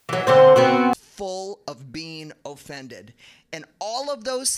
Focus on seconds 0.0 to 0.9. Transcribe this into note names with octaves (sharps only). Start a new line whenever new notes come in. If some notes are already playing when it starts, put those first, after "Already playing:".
E3 F#3
D3 C4 C5
B3 C4 F#4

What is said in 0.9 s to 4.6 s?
full of being offended. And all of those